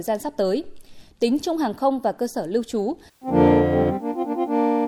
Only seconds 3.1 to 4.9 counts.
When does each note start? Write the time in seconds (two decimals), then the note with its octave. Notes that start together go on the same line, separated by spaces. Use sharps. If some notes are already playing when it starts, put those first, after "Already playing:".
3.24 C4
3.30 F2 D3 F3 A#3 D4
3.72 G3 C4
3.86 G3 C4
4.01 A#3 D4
4.15 C4 F4
4.25 A#3 D4
4.36 C4 F4
4.47 A#3 D4